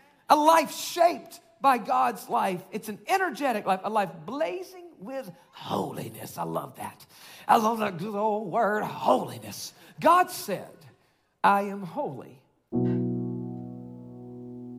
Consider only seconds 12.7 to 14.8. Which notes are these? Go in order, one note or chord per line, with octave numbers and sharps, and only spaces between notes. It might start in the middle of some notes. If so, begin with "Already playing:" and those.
B2 F#3 B3 E4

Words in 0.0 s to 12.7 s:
A life shaped by God's life. It's an energetic life, a life blazing with holiness. I love that. I love good old word, holiness. God said, I am holy,